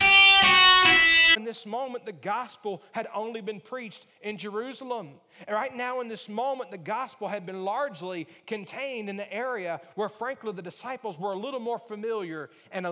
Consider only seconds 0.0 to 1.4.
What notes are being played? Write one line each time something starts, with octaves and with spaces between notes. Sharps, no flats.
G4
F#4
E4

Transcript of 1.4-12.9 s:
in this moment, the gospel had only been preached in Jerusalem. And right now, in this moment, the gospel had been largely contained in the area where, frankly, the disciples were a little more familiar and a